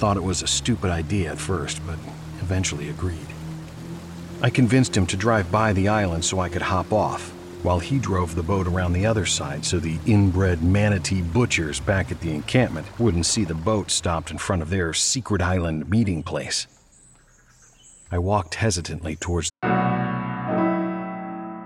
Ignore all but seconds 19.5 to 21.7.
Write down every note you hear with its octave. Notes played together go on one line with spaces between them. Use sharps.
C2 B2 F#3 A3 F#4
A2 F#3 A3 D#4
E4